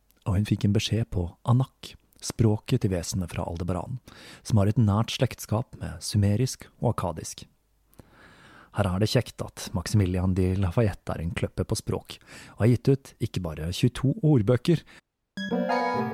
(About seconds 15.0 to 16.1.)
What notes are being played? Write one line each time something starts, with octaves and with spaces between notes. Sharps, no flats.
G3 G#6
F#3 A#3 B3 A#4 C5 D5
B3 F5 G#5 A#5 C#7
A2 C3 A3 G4 A#4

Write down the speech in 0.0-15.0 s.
og hun fikk en beskjed på anak, språket til vesenet fra Aldebaran, som har et nært slektskap med sumerisk og akadisk. Her er det kjekt at Maximilian de Lafayette er en kløppe på språk, og har gitt ut ikke bare 22 ordbøker,